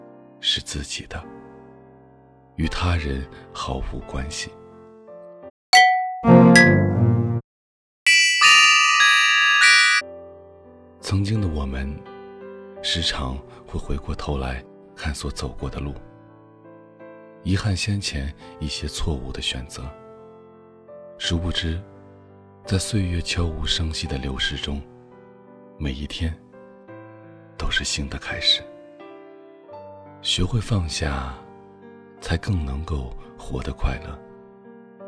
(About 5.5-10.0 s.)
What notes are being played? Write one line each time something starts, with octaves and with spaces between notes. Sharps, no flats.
F#5 B6 G7
C3 F3 A#3
G1 G#6 B6
A#2
B6 D7 E7 F#7
D6 D#6 A6 A#6 D#7 F7
G#6
F#6 A#6 B6 D7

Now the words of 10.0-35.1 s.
曾经的我们。时常会回过头来看所走过的路，遗憾先前一些错误的选择。殊不知，在岁月悄无声息的流逝中，每一天都是新的开始。学会放下，才更能够活得快乐。